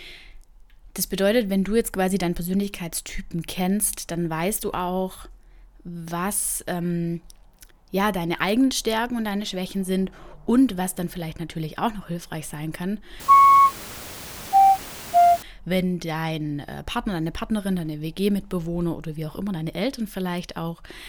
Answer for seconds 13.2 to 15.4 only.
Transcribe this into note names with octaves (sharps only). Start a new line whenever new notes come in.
C#6
G5
F5